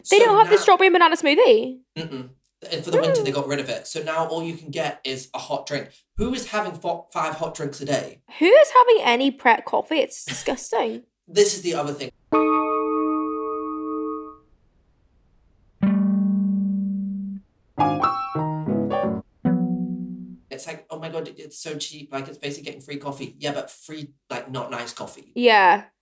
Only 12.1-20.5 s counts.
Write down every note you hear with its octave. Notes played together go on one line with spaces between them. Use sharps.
D#4 A4 C#6 D#6
G3 A3
G#1 D4 F5 G#5 D6
G5 C#6 E6
D#3 A#5
G#2 C#3 B3 C#4 E4
B4 C#5 D5 G5
F#2 A2
F3 F#3 B3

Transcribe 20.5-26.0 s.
It's like, oh my god, it's so cheap. Like it's basically getting free coffee. Yeah, but free like not nice coffee. yeah.